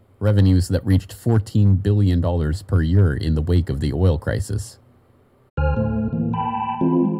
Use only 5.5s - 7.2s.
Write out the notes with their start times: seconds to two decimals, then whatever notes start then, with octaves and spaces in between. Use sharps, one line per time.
5.57 D2 D3 C5 G#5 F6
5.77 A2 A3
6.13 E3 A#3
6.33 G5 A5 B5
6.81 E3 G#3 C4 F4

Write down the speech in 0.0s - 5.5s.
revenues that reached $14 billion per year in the wake of the oil crisis.